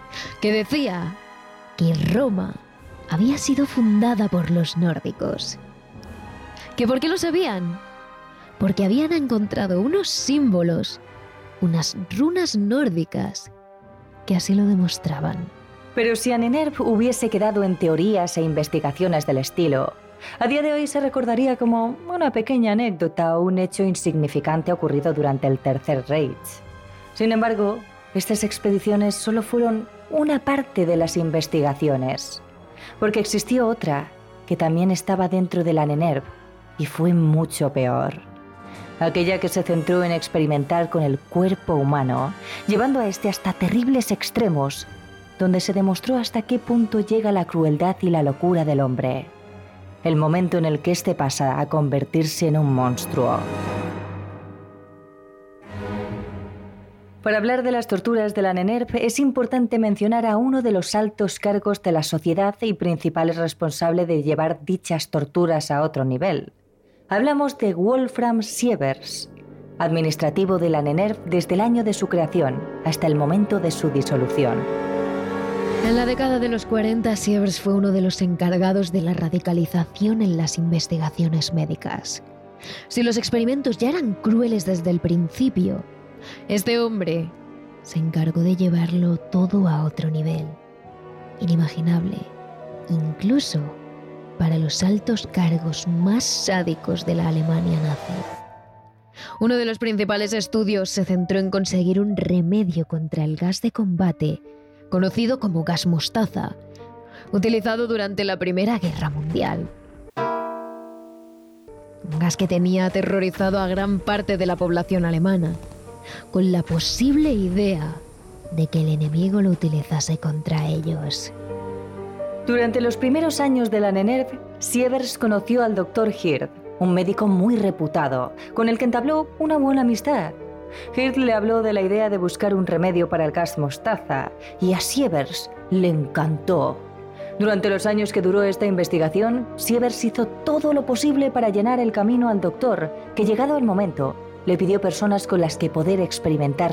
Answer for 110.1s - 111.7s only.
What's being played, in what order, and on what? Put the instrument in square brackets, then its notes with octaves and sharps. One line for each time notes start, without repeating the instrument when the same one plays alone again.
[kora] A#3 E4 G4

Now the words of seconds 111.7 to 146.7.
Un gas que tenía aterrorizado a gran parte de la población alemana, con la posible idea de que el enemigo lo utilizase contra ellos. Durante los primeros años de la NENERV, Sievers conoció al Dr. Hird, un médico muy reputado, con el que entabló una buena amistad. Hirt le habló de la idea de buscar un remedio para el gas mostaza y a Sievers le encantó. Durante los años que duró esta investigación, Sievers hizo todo lo posible para llenar el camino al doctor, que llegado el momento, le pidió personas con las que poder experimentar